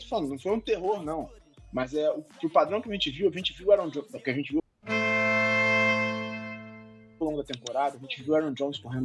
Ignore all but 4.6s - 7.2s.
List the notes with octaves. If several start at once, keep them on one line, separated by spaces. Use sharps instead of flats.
A2 A3 C5